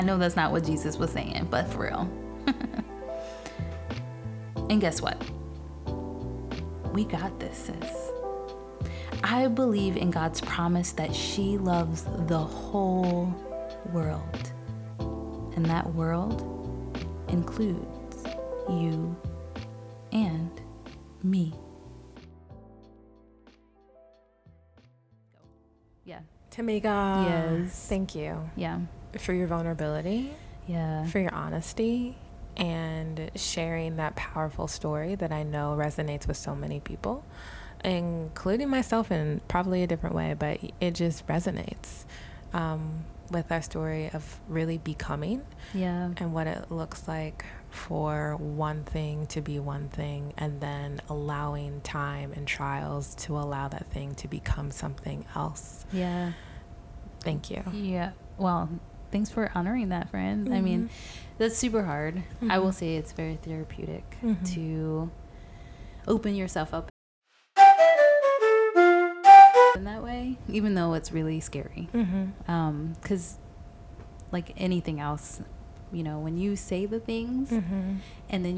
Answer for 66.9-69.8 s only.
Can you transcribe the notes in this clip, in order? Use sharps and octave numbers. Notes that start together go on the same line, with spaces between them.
G5
E5
D5
C#5
A4
F4
G5
B4